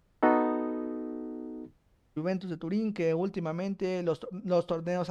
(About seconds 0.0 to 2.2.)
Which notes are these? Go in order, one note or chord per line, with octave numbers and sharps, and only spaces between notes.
B3 D#4 F#4 A4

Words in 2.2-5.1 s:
Juventus de Turín, que últimamente los, los torneos